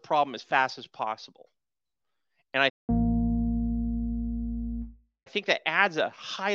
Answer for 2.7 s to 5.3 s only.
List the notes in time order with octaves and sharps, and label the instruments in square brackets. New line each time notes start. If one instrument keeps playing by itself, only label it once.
[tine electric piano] A1 A#3